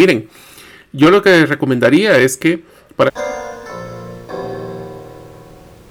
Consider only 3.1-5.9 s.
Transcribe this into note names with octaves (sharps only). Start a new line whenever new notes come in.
A#3 B3 D4 C5 D5 F5
A#1 A4
A#1 D#2 B2